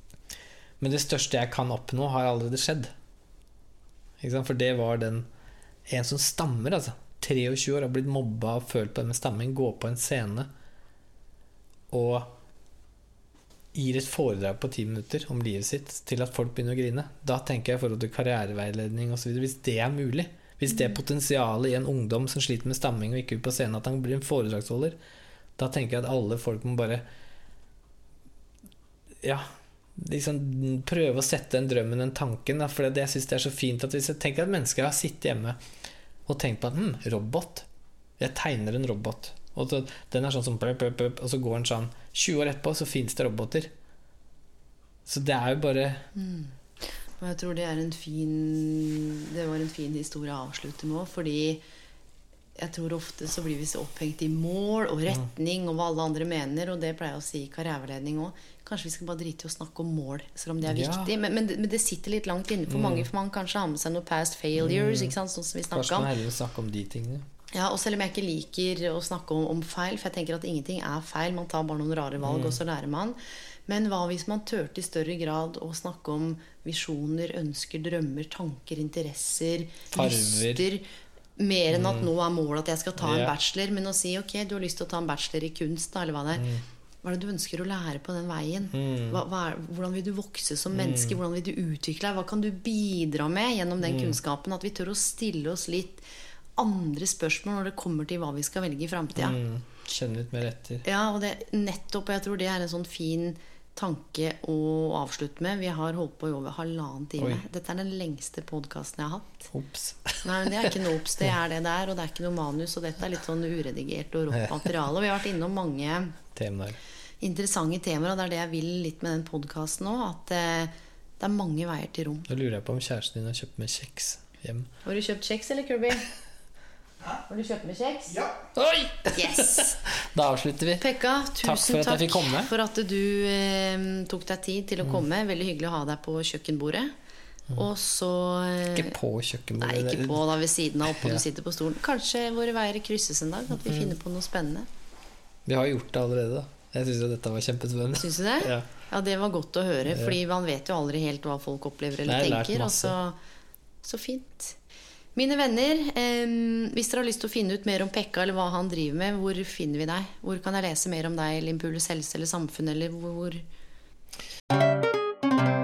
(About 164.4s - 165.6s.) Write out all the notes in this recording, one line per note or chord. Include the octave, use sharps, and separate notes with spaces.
C#3 G3 G5
E5
A#4
G#4
C#4
C4
C3 G3 A#3
C4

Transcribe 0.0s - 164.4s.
Men det største jeg kan oppnå, har allerede skjedd. Ikke sant? For det var den En som stammer, altså. 23 år, har blitt mobba og følt på det med stamming. Gå på en scene og gir et foredrag på ti minutter om livet sitt til at folk begynner å grine. Da tenker jeg i forhold til karriereveiledning osv. Hvis det er mulig, hvis det er potensialet i en ungdom som sliter med stamming og ikke vil på scenen, at han blir en foredragsholder, da tenker jeg at alle folk må bare Ja, liksom prøve å sette den drømmen, den tanken. For det, jeg syns det er så fint at hvis jeg tenker at mennesker har sittet hjemme og tenkt på at hm, robot. Jeg tegner en robot. Og så, den er sånn som bløp, bløp, bløp, Og så går den sånn 20 år etterpå, så fins det roboter. Så det er jo bare Og jeg tror det er en fin Det var en fin historie å avslutte med òg, fordi jeg tror ofte så blir vi så opphengt i mål og retning og hva alle andre mener, og det pleier jeg å si i karriereveiledning òg. Kanskje vi skal bare drite i å snakke om mål, selv om det er Ja. viktig. Men, men, det- men det sitter litt langt inne for mange, for man kanskje har med seg noen past failures, ikke sant, sånn som vi Kanskje man heller snakke om de tingene. Ja, og selv om jeg ikke liker å snakke om, om feil, for jeg tenker at ingenting er feil, man tar bare noen rare valg, og så lærer man. Men hva hvis man turte i større grad å snakke om visjoner, ønsker, drømmer, tanker, interesser, Farver. lyster? Mer enn at nå er målet at jeg skal ta en bachelor, men å si ok, du har lyst til å ta en bachelor i kunst, da, eller hva det er. Hva er det du ønsker å lære på den veien? Hva, hva er, hvordan vil du vokse som menneske? Hvordan vil du utvikle deg? Hva kan du bidra med gjennom den kunnskapen? At vi tør å stille oss litt andre spørsmål når det kommer til hva vi skal velge i framtida. Mm, kjenne litt mer etter. Ja, og det nettopp, og jeg tror det er en sånn fin tanke å avslutte med. Vi har holdt på i over halvannen time. Oi. Dette er den lengste podkasten jeg har hatt. Ops. Nei, men Det er ikke noe ops, det er det der, og det er ikke noe manus. Og dette er litt sånn uredigert og rått materiale. Og vi har vært innom mange Temaer. interessante temaer, og det er det jeg vil litt med den podkasten òg. At eh, det er mange veier til rom. Da lurer jeg på om kjæresten din har kjøpt med kjeks hjem. Har du kjøpt kjeks, eller, Kirby? Har du kjøpt med kjeks? Ja. Oi! Yes! Da avslutter vi. Pekka, tusen Takk for at jeg fikk komme. for at du eh, tok deg tid til å komme. Veldig hyggelig å ha deg på kjøkkenbordet. Og så eh, Ikke på kjøkkenbordet. Nei, ikke på da ved siden av oppå Ja. du sitter på stolen. Kanskje våre veier krysses en dag. At vi finner på noe spennende. Vi har gjort det allerede, da. Jeg syns jo dette var kjempespennende. Syns du det? Ja. Ja, det var godt å høre. Fordi man vet jo aldri helt hva folk opplever eller Nei, tenker. Og så, så fint. Mine venner, eh, hvis dere har lyst til å finne ut mer om Pekka eller hva han driver med, hvor finner vi deg? Hvor kan jeg lese mer om deg eller Impuls helse eller samfunn eller hvor,